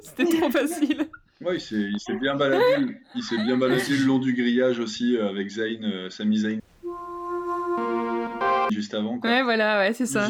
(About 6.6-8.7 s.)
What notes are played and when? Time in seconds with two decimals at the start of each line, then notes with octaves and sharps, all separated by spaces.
6.83 F4
7.77 A#3
8.41 G4 C5 F5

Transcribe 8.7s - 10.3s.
juste avant. Quoi. Ouais, voilà, ouais, c'est ça.